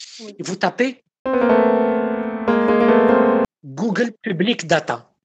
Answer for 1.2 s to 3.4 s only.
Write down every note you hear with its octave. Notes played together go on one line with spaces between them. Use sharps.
C4
B3
A#3
A3 B3
G#3 A#3
G#3 A#3
A#3
A3 B3
A#3 C4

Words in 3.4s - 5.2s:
Google Public Data.